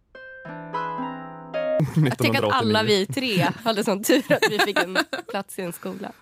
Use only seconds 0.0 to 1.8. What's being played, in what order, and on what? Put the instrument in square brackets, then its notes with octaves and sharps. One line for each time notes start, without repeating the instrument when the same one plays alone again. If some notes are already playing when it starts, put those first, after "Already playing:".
[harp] C5
E3 D4
G#4 B4 B5 C6 E6 F#6
C4 A#5
C#5 D#5 F5